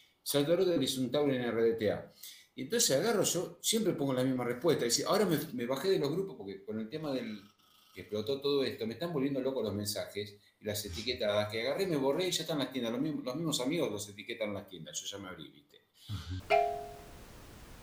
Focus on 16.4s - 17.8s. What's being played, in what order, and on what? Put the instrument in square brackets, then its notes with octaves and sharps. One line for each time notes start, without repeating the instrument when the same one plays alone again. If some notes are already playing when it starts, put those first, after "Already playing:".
[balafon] G#4 E5 F5 G5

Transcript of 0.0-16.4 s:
salta el otro y le dice un Tauren en RDTA. Y entonces agarro yo, siempre pongo la misma respuesta. Dice, ahora me bajé de los grupos porque con el tema del explotó todo esto, me están volviendo locos los mensajes y las etiquetadas que agarré, me borré y ya están las tiendas. Los mismos, los mismos amigos los etiquetan en las tiendas, yo ya me abrí, ¿viste?